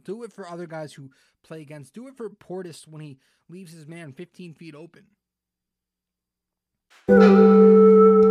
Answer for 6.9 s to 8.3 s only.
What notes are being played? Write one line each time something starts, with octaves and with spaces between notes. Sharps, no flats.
G3 B4
A4
G4
A4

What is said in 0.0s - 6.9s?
Do it for other guys who play against. Do it for Portis when he leaves his man 15 feet open.